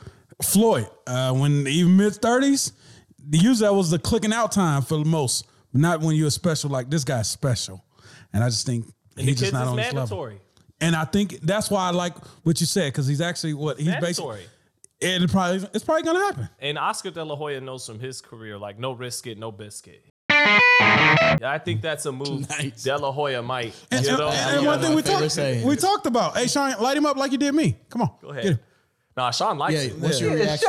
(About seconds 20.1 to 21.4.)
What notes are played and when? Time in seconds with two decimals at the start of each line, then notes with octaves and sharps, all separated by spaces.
20.30 D4
20.45 G#3
20.59 B4
20.80 A2 G#3
20.97 D3 D#3
21.17 D#2 E5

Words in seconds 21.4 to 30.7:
I think that's a move Nice. De La Hoya might. And, you and- know? and yeah, one thing we talked saying. we talked about. Hey, Sean, light him up like you did me. Come on, Go Get ahead. him. Nah, Sean likes Yeah, it. what's your Yeah, reaction?